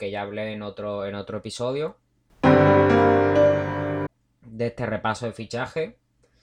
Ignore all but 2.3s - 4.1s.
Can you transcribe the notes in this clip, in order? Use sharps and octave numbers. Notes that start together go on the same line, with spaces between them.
G1 G2 D3 C4
G3
A#3
D4